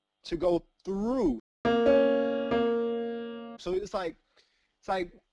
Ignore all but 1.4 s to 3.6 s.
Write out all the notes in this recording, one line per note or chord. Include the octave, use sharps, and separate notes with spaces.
A#3
C#4
A#3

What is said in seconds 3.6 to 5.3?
So it's like it's like